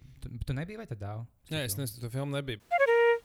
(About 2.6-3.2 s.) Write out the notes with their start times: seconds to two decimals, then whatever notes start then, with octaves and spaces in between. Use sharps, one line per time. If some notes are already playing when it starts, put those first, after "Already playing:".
2.71 F5
2.79 C#5
2.87 A#4